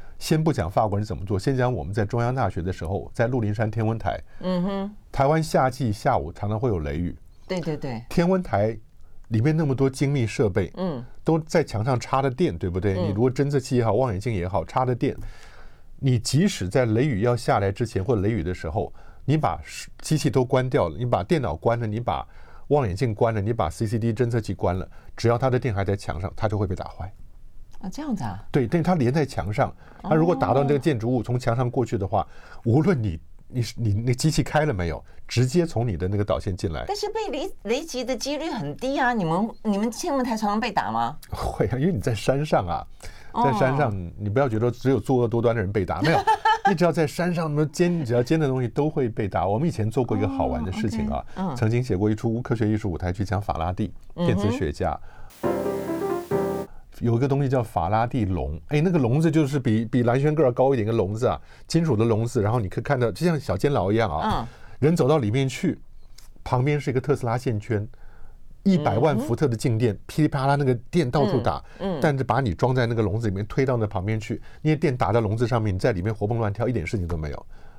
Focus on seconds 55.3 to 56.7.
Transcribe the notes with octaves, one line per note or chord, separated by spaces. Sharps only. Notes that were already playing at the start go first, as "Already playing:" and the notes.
E1 E2 E3 G3 C4 F4
G4
E4
G4
F4
E1 E2 E3 G3 C4 G4